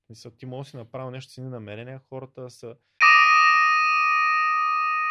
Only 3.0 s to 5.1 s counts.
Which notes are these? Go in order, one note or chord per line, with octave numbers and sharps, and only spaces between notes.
D6 D#6 A#6 D7 D#7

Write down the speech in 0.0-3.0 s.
Мисля, ти може да си направил нещо си намерения, хората са